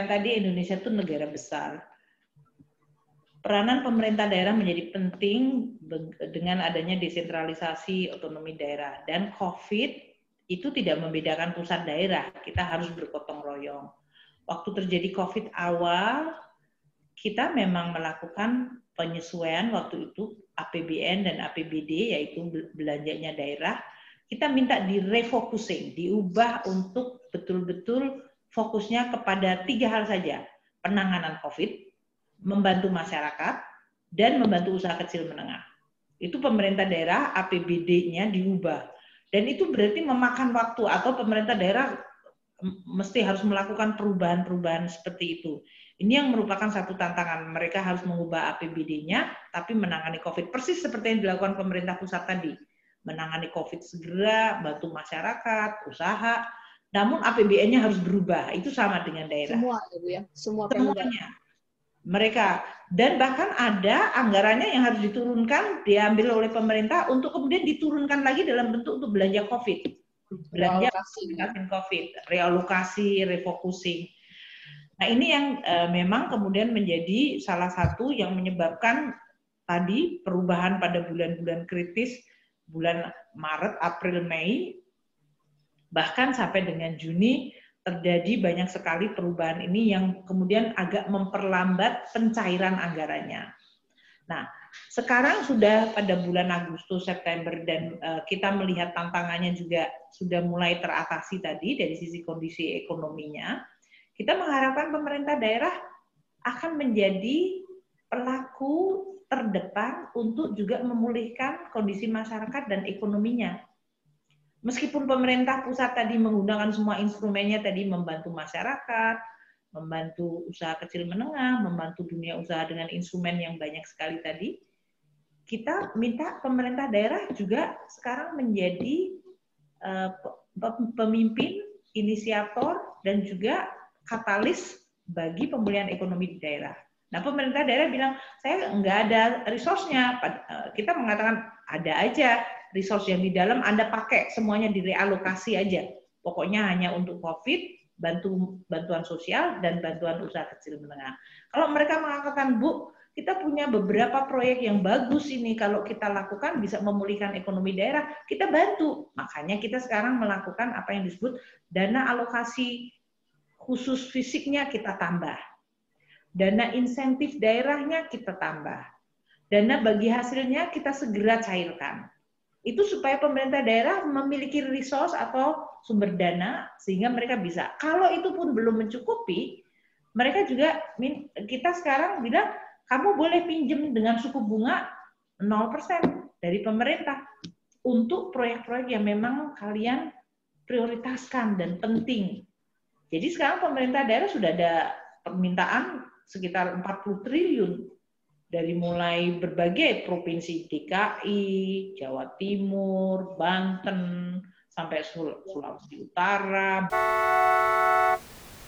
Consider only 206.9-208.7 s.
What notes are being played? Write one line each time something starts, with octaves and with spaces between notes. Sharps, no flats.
F#4 A4 E5 F#5